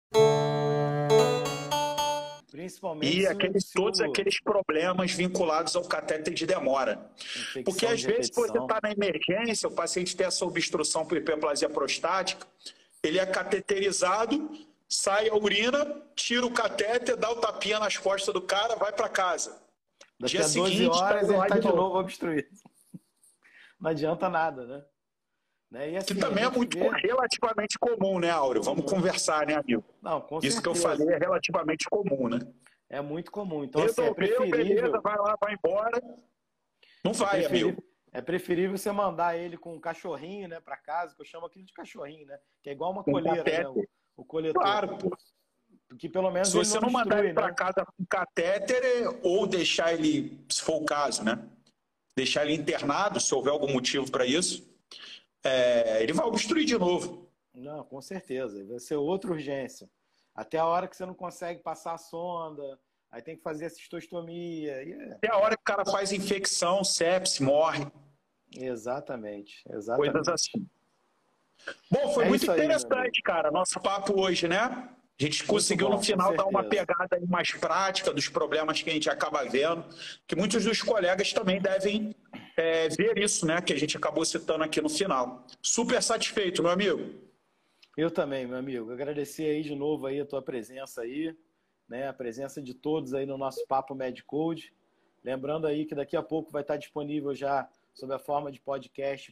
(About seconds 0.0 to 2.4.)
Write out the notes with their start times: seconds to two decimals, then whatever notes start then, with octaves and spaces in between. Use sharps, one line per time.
0.15 D3 A3
1.10 A3
1.19 B3
1.45 C#4
1.72 D4
1.98 D4